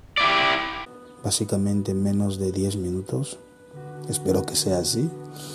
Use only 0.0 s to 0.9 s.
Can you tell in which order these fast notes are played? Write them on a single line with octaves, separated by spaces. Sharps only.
D5 E4 G4